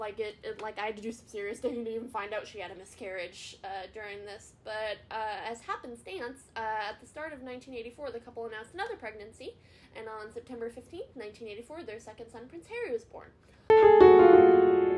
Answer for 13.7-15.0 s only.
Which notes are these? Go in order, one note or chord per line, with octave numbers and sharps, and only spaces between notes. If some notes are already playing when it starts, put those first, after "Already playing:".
Already playing: A4
G#4
F#4
F4
F#4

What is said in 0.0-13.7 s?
Like it, it, like I had to do some serious digging to even find out she had a miscarriage uh, during this. But uh, as happenstance, uh, at the start of 1984, the couple announced another pregnancy, and on September 15th, 1984, their second son, Prince Harry, was born.